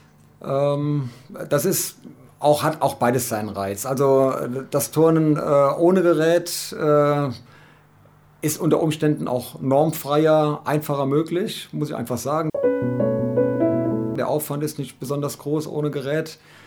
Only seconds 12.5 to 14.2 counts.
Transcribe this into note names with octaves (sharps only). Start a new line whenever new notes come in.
C#5
C#4 B4
B2
A3 C#5
B2
C#4 B4
C#4
E4
B2
E4
A3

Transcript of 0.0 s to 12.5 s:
Ähm, das ist auch, hat auch beides seinen Reiz. Also das Turnen äh, ohne Gerät äh, ist unter Umständen auch normfreier, einfacher möglich, muss ich einfach sagen.